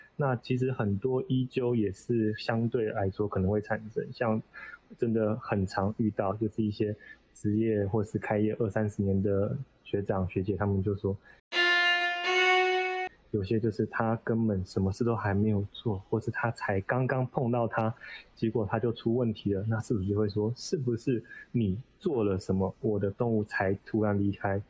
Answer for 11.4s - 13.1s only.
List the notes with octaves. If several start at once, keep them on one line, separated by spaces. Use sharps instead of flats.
F4
F#4